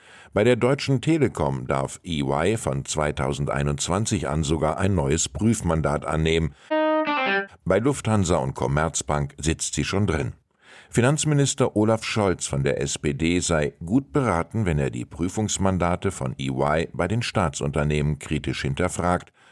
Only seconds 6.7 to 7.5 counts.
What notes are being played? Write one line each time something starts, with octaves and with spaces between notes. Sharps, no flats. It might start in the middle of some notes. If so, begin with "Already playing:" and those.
Already playing: D#4
D4
C4
G3